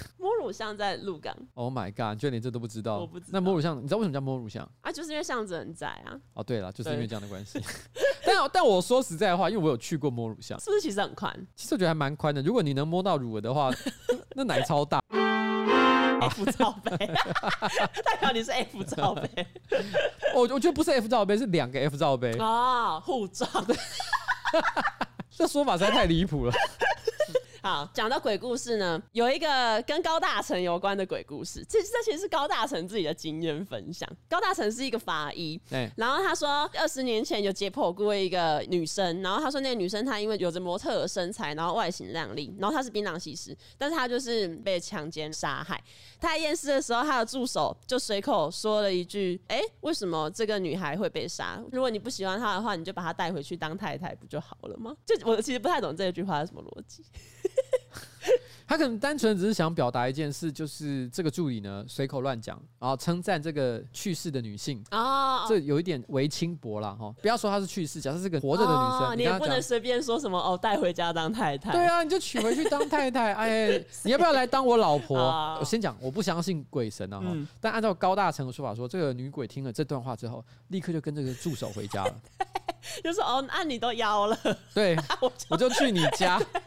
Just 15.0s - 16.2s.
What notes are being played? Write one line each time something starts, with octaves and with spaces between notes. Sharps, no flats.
A3 G4
C4 C#4 F4 G#4 A#4 C5